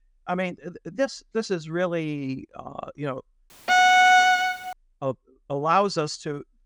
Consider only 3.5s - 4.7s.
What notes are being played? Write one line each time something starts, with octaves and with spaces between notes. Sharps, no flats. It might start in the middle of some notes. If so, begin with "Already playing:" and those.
F#5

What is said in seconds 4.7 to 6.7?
uh, allows us to